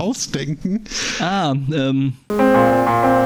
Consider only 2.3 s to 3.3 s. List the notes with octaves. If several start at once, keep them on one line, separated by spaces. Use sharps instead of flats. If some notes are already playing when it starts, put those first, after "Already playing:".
Already playing: G#3
C4
A#2
A#2
A#2
C4